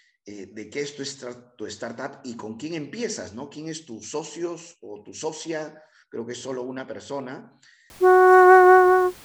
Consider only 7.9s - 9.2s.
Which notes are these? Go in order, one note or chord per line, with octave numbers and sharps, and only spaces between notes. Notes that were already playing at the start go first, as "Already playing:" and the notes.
F#4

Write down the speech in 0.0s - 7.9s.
eh, de qué es tu, tu, startup y con quién empiezas, ¿no? ¿Quién es tus socios o tu socia? Creo que es solo una persona.